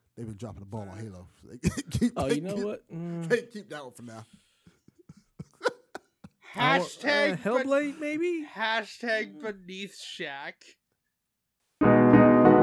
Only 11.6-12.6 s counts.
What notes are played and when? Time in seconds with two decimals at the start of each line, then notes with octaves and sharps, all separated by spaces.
11.81 B2 G#3 D#4
12.13 B2 G#3 D#4
12.44 D#3 G#3 B3 F#4 A4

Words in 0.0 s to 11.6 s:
They've been dropping the ball on Halo. keep, Oh, you know keep- what? Mm. They keep that one for now. Hashtag uh, ben- Hellblade, maybe. hashtag beneath Shack.